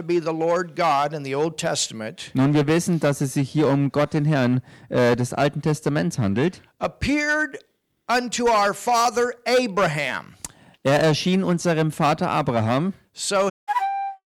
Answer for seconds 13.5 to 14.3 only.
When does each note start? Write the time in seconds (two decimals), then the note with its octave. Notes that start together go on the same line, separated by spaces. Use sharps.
13.68 G#5
13.74 B5
13.80 G5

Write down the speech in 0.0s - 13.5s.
be the Lord God in the Old Testament. Nun, wir wissen, dass es sich hier um Gott den Herrn äh, des Alten Testaments handelt. Appeared unto our father Abraham. Er erschien unserem Vater Abraham So